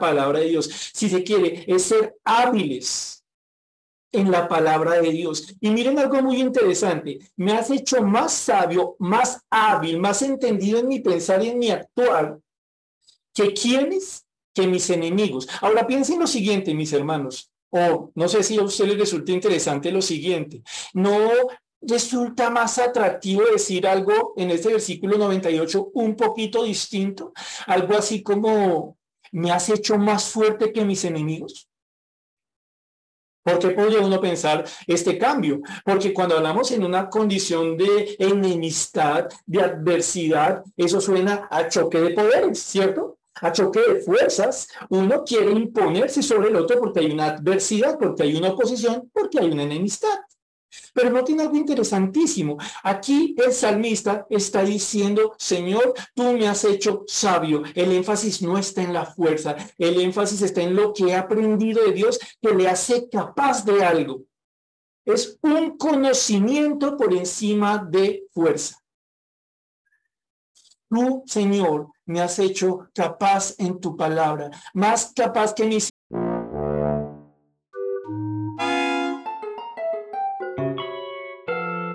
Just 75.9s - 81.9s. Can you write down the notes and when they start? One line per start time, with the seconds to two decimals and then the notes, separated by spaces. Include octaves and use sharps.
76.11 A#1
76.52 D2
77.74 G4 B4
78.06 A2 D#4
78.59 B3 C#4 F4 F5 G#5
79.26 A5
79.42 G#4
79.58 A#5
79.77 E5
79.93 G#4
80.13 G5
80.40 F#4 C5
80.58 C#3 F#4 G4 E5
80.78 C#5 B5 C#6
81.48 F3 A4 B4 F5 F#5